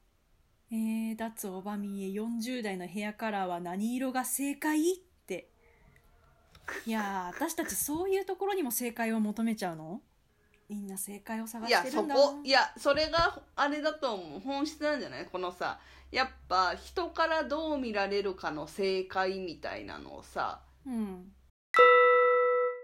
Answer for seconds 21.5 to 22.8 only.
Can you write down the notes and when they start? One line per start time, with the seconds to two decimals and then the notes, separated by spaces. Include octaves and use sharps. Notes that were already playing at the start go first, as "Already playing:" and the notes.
21.74 B4 E6 B6